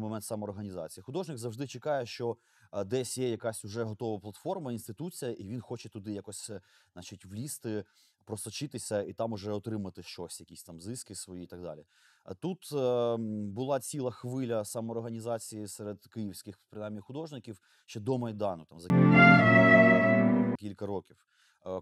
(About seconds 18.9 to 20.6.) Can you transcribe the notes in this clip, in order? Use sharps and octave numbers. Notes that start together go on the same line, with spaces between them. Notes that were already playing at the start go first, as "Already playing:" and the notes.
Already playing: C3 F3 A3 D4
F5
A#2 F#3 A#3 C#4 E5
A#2 G3 B3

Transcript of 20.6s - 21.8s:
кілька років. Е,